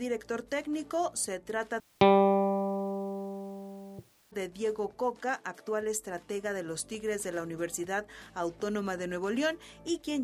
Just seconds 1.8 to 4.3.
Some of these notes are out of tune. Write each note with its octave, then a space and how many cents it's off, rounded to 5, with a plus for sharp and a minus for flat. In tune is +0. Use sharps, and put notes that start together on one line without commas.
G3 +5